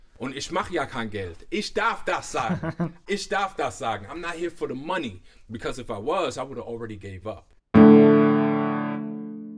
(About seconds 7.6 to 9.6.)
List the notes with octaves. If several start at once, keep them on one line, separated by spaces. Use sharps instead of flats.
A2 D3 F3 A3 D4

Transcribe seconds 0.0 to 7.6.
Und ich mache ja kein Geld. Ich darf das sagen. Ich darf das sagen. I'm not here for the money. Because if I was, I would have already gave up.